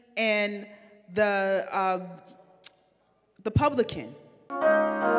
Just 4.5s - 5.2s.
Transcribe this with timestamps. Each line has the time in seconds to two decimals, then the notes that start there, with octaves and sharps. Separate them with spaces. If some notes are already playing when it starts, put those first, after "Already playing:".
Already playing: C#4 F4
4.61 G#3 D#4 G4
5.01 D#3 A#3 F4